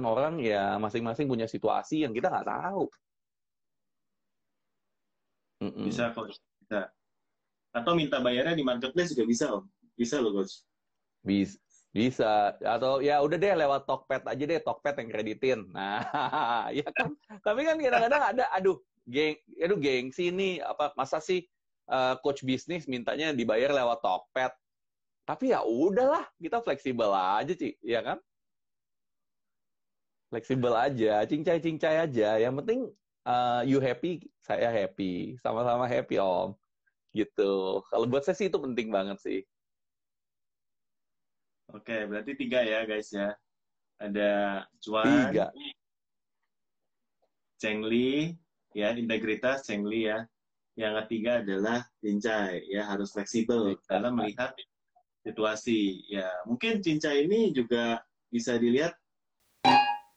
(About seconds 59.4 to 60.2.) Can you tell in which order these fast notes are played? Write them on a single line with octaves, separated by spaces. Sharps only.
G5 A#5 G#5